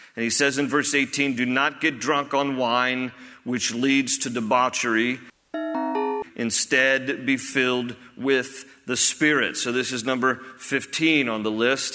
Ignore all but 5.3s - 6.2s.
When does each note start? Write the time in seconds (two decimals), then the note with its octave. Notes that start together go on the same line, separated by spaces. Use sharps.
5.54 D#4 E5
5.74 C4 A#5
5.95 G#4 A5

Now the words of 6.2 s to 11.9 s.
Instead, be filled with the Spirit. So this is number 15 on the list.